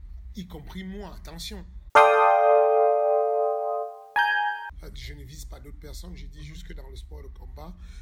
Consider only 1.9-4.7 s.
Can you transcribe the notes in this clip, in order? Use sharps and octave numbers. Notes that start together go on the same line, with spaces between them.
A4 D5 F5 G5 C6 D#6
G#5 A#5 G6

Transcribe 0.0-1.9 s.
y compris moi. Attention,